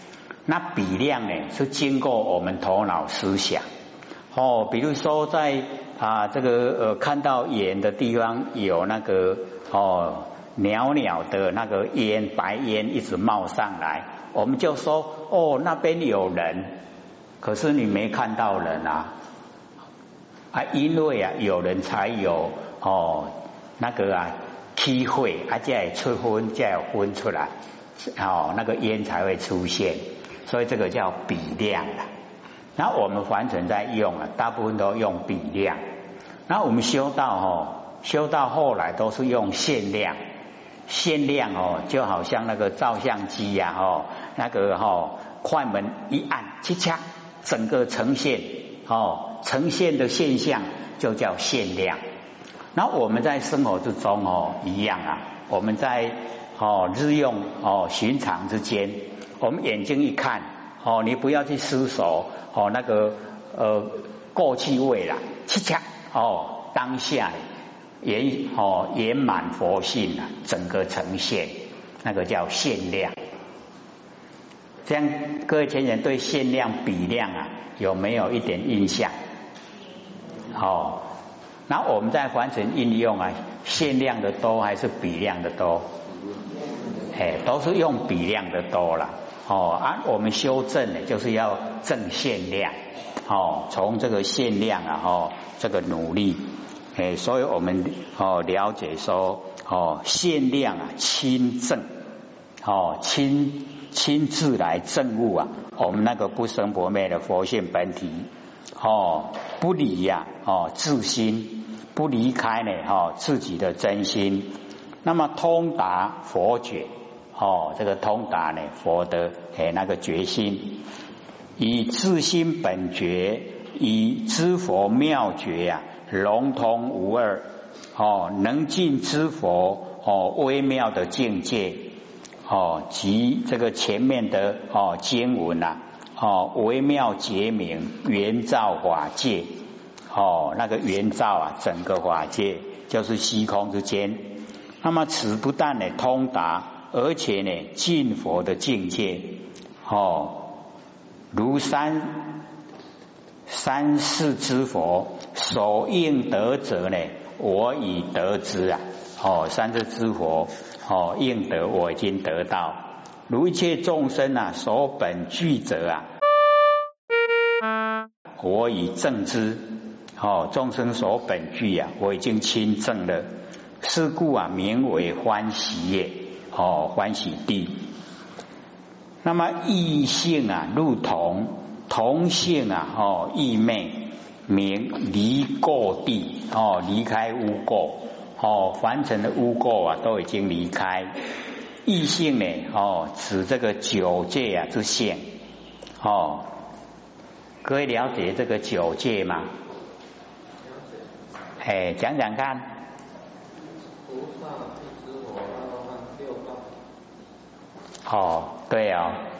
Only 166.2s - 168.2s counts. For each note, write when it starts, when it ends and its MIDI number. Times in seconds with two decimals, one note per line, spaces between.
166.22 166.84 74
167.11 167.27 70
167.28 167.60 70
167.61 167.99 57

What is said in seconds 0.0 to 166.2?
那比量呢，是经过我们头脑思想哦，比如说在啊这个呃看到眼的地方有那个哦袅袅的那个烟白烟一直冒上来，我们就说哦那边有人。可是你没看到人啊啊，因为啊有人才有哦那个啊机会，啊才出分，才有分出来哦那个烟才会出现，所以这个叫比量的。那我们凡尘在用啊，大部分都用比量。那我们修道哦，修到后来都是用限量，限量哦，就好像那个照相机呀哦，那个哦快门一按，七嚓。整个呈现哦，呈现的现象就叫限量。那我们在生活之中哦一样啊，我们在哦日用哦寻常之间，我们眼睛一看哦，你不要去思索哦那个呃过去未来，恰恰哦当下圆哦圆满佛性啊，整个呈现那个叫限量。这样，各位前人对限量比量啊，有没有一点印象？好，那我们在凡尘应用啊，限量的多还是比量的多？哎，都是用比量的多了。哦，啊，我们修正呢，就是要正限量。哦，从这个限量啊，哦，这个努力，哎，所以我们哦了解说，哦，限量啊，亲正，哦，亲。亲自来证悟啊，我们那个不生不灭的佛性本体哦，不离呀哦，自心不离开呢哦，自己的真心，那么通达佛觉哦，这个通达呢佛的哎那个决心，以自心本觉，以知佛妙觉呀，融通无二哦，能尽知佛哦微妙的境界。哦，及这个前面的哦经文呐，哦微妙结明，圆照法界，哦那个圆照啊，整个法界就是虚空之间。那么此不但呢通达，而且呢进佛的境界，哦如三三世之佛所应得者呢，我已得之啊。哦，三世之佛。哦，应得我已经得到，如一切众生啊，所本具者啊，